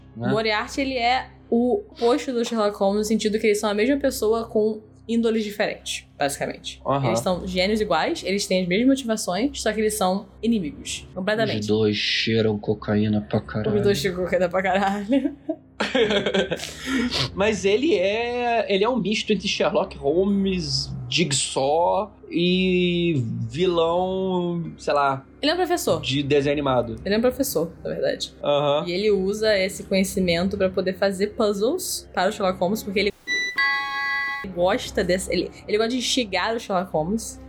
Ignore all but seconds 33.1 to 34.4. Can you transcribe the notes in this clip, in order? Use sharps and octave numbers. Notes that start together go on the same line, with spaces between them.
B6
G#5 C#6 G#6 B6